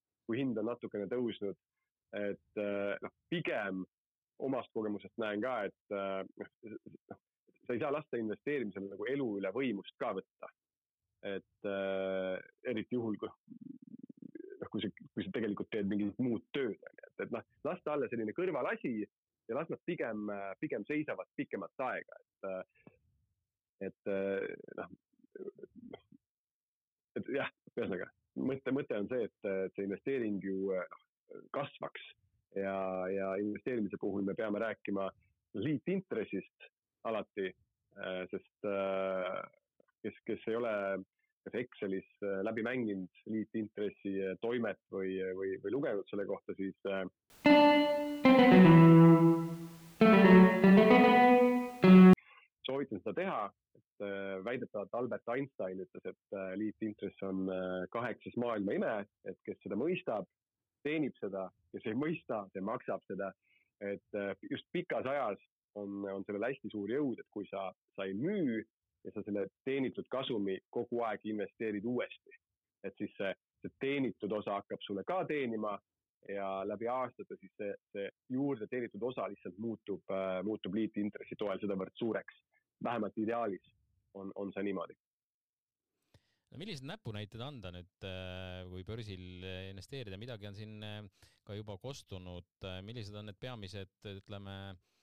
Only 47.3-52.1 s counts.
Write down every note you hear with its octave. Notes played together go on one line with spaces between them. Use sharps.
D4
C4
B3
F#3
E3
A3
G3
F#3
G3
A3
B3
B3
F#3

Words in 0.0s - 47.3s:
kui hind on natukene tõusnud et eh, noh, pigem omast kogemusest näen ka, et noh, sa ei saa lasta investeerimisel nagu elu üle võimust ka võtta. et äh, eriti juhul, kui kui sa, kui sa tegelikult teed mingit muud tööd, on ju, et, et noh, lasta alla selline kõrvalasi ja las nad pigem, pigem seisavad pikemat aega, et, et noh, et jah, ühesõnaga mõte, mõte on see, et, et see investeering ju noh, kasvaks ja, ja investeerimise puhul me peame rääkima liitintressist alati, sest kes, kes ei ole kas Excelis äh, läbi mänginud liitintressi toimet või, või, või lugenud selle kohta, siis